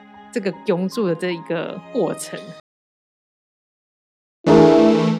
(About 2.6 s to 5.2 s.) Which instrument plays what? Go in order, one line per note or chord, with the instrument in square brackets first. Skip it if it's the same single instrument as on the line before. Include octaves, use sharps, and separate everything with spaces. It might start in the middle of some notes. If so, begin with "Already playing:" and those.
[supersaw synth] E3 A3 [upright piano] D4 G#4 A#4 [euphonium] E4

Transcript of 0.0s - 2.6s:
这个供住的这一个过程？